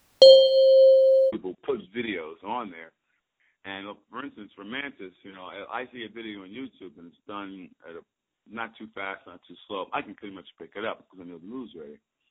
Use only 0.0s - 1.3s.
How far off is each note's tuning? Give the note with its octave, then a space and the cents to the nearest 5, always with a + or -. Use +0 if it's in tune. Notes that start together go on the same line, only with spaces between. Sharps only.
C5 +25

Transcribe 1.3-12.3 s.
people put videos on there. And uh, for instance, for Mantis, you know, I, I see a video on YouTube and it's done at a not too fast, not too slow. I can pretty much pick it up because I know the moves already.